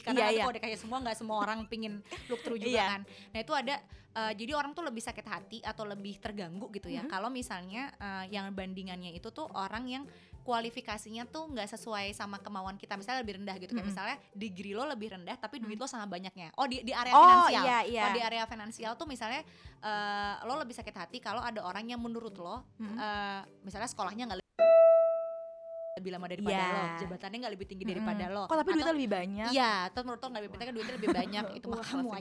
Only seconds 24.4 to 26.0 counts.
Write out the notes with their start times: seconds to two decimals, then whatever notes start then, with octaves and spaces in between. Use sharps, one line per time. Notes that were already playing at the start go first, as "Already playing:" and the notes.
24.59 E5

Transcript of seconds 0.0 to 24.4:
Karena nanti iya. kalau dikasih semua nggak semua orang pingin look through juga Iya. kan. Nah itu ada eh, jadi orang tuh lebih sakit hati atau lebih terganggu gitu ya. Kalau misalnya eh, yang bandingannya itu tuh orang yang kualifikasinya tuh nggak sesuai sama kemauan kita. Misalnya lebih rendah gitu kayak misalnya degree lo lebih rendah tapi duit lo sama banyaknya. Oh di di area Oh, finansial. iya, iya. Oh, di area finansial tuh misalnya eh, lo lebih sakit hati kalau ada orang yang menurut lo eh, misalnya sekolahnya nggak